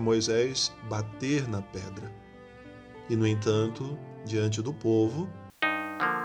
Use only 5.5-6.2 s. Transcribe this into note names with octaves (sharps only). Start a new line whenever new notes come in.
G2 D#4
D3 F3 A#3